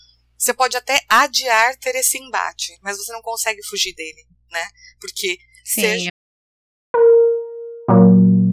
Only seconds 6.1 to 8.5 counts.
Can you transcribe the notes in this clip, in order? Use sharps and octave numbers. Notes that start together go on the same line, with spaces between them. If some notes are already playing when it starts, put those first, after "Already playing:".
A#4
A#2 F#3 A#3